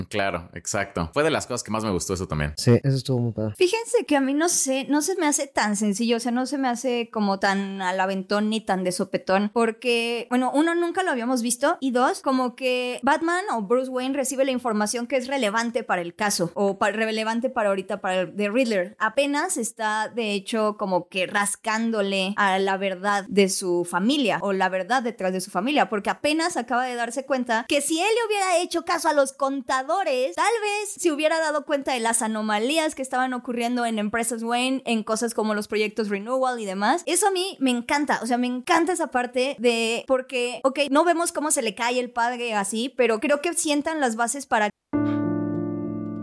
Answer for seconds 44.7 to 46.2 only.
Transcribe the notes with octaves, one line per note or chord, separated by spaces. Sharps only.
A2 D4
F3
F3
A2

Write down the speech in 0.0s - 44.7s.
Claro, exacto. Fue de las cosas que más me gustó eso también. Sí, eso estuvo muy padre. Fíjense que a mí no sé, no se me hace tan sencillo, o sea, no se me hace como tan al aventón ni tan de sopetón, porque, bueno, uno nunca lo habíamos visto y dos, como que Batman o Bruce Wayne recibe la información que es relevante para el caso o relevante para ahorita para el de Riddler. Apenas está, de hecho, como que rascándole a la verdad de su familia o la verdad detrás de su familia, porque apenas acaba de darse cuenta que si él le hubiera hecho caso a los contadores, tal vez se hubiera dado cuenta de las anomalías que estaban ocurriendo en empresas. Wayne en cosas como los proyectos Renewal y demás. Eso a mí me encanta, o sea, me encanta esa parte de porque, ok, no vemos cómo se le cae el padre así, pero creo que sientan las bases para